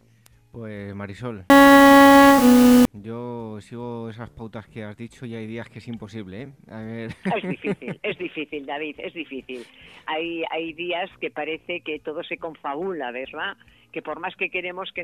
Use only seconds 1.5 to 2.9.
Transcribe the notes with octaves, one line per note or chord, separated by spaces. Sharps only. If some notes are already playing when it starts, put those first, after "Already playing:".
Already playing: C#4
B3